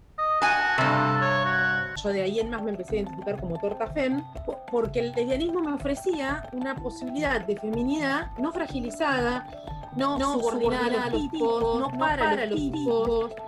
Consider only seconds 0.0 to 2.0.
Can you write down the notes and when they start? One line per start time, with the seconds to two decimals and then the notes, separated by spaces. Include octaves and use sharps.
0.18 D#5
0.42 F#4 G#5 A5
0.78 G2 C3 A4
1.22 C#5
1.45 F#4